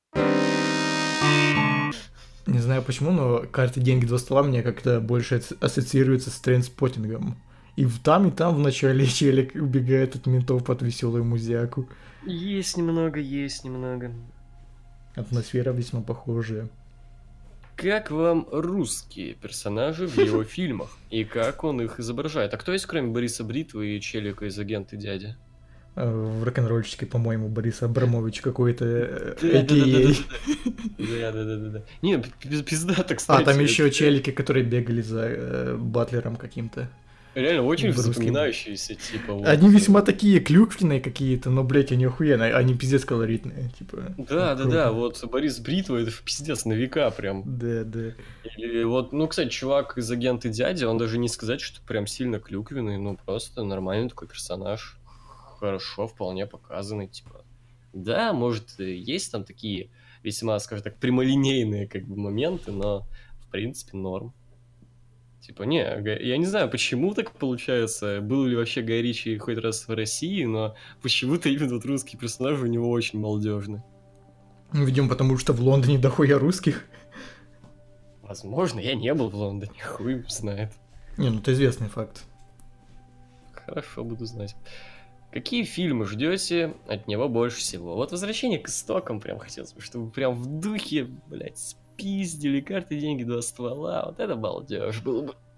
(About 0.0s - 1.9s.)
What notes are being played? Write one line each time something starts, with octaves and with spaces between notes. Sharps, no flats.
D#3 G3 B3 C4 D4 D#4
D3 F4 D6
C3 G#3 A5 C#6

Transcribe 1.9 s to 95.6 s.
не знаю почему, но карты деньги два стола мне как-то больше ас- ассоциируется с трендспоттингом. И в- там, и там в начале челик убегает от ментов под веселую музяку. Есть немного, есть немного. Атмосфера весьма похожая. Как вам русские персонажи в его фильмах? И как он их изображает? А кто есть, кроме Бориса Бритвы и Челика из «Агента дядя»? Э, В рок-н-ролльчике, по-моему, Борис Абрамович какой-то, э, AKA. Да, да, да, да, да. Не, пи- пи- пиздато, кстати. А, там еще челики, которые бегали за э, Батлером каким-то. Реально очень в русском. запоминающиеся, типа. вот. Они весьма такие клюквенные какие-то, но, блядь, они охуенные, они пиздец колоритные, типа. Да, да, круто. да, вот Борис Бритва, это пиздец на века прям. Да, да. Или вот, ну, кстати, чувак из агента дядя, он даже не сказать, что прям сильно клюквенный, ну, просто нормальный такой персонаж. Хорошо, вполне показанный, типа. Да, может, есть там такие весьма, скажем так, прямолинейные как бы моменты, но в принципе норм. Типа, не, я не знаю, почему так получается, был ли вообще Гай Ричи хоть раз в России, но почему-то именно вот русский персонаж у него очень молодежный. Ну, Видимо, потому что в Лондоне дохуя русских. Возможно, я не был в Лондоне, хуй знает. Не, ну это известный факт. Хорошо, буду знать. Какие фильмы ждете от него больше всего? Вот возвращение к истокам прям хотелось бы, чтобы прям в духе, блядь, спиздили карты, деньги, два ствола. Вот это балдеж было бы.